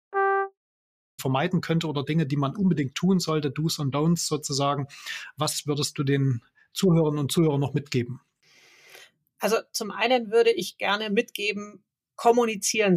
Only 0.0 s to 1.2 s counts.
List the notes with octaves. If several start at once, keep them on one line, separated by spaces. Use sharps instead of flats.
G4